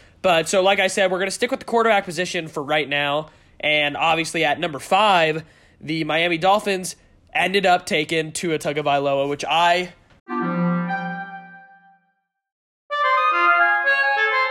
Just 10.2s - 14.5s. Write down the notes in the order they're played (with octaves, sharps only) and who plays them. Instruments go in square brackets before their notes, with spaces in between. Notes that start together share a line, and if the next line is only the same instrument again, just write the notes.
[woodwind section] B3 D4 E4 F4 G4
F3 G3
G5
[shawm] D5
C5
D#6
F4
F5
G#5
C#5
G#5
A4
C5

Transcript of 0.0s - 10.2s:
But so, like I said, we're going to stick with the quarterback position for right now. And obviously, at number five, the Miami Dolphins ended up taking Tua Tagovailoa, which I